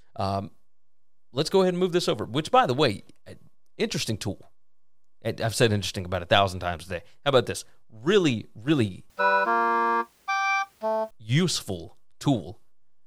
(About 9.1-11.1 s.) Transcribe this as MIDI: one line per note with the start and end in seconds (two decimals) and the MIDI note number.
9.19 9.43 55
9.19 9.43 71
9.19 9.43 88
9.46 10.01 58
9.46 10.01 65
10.28 10.62 79
10.28 10.62 86
10.83 11.03 57